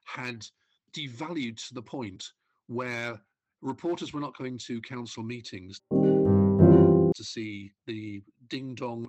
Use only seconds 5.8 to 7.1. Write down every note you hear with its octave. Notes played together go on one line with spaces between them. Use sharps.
D#3 G3 C4
G2
F#2 E3 G3 C4 F4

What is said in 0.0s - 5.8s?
had devalued to the point where reporters were not going to council meetings